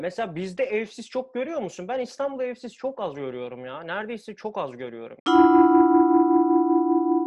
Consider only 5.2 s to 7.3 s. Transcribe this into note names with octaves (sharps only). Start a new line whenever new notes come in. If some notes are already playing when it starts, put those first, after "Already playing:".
D4 E4 F4 F#5 B5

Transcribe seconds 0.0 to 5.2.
mesela bizde evsiz çok görüyor musun? Ben İstanbul'da evsiz çok az görüyorum ya. Neredeyse çok az görüyorum